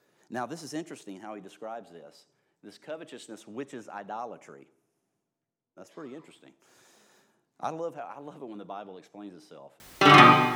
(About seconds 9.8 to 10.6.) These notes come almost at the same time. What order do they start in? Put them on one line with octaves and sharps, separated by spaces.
G3 D3 G#2 F3 B2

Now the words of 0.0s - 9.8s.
now this is interesting how he describes this. This covetousness, which is idolatry. That's pretty interesting. I love how I love it when the Bible explains itself.